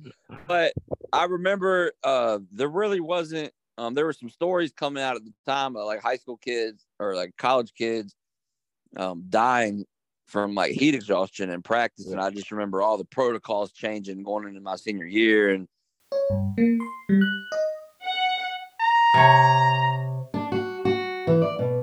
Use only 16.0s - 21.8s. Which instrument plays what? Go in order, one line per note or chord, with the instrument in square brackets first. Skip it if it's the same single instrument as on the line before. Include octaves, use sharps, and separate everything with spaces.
[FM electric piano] C#5
G2
A#3
C6
G3
F#6
D#5
[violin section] F#5
[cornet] A#5
[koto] C3 C#5
[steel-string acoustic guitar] D4
F#4
F#4
E3
D5
B2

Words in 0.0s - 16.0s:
but I remember uh there really wasn't um there were some stories coming out at the time of like high school kids or like college kids um dying from like heat exhaustion in practice. And I just remember all the protocols changing going into my senior year, and